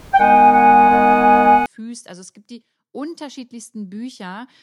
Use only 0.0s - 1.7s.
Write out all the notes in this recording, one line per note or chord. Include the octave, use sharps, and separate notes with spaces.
G5
D#3 G#3 B3 F#5 G#5
F#5 G#5
D#3 G#3 B3